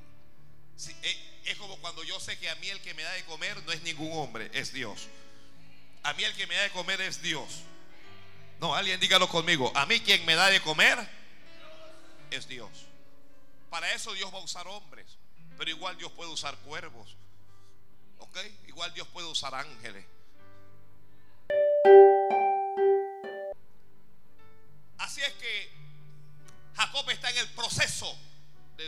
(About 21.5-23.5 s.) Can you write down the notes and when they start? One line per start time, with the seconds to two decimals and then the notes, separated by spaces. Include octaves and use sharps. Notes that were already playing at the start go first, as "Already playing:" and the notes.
Already playing: D5
21.85 G4
22.30 G5
22.77 G4
23.24 D5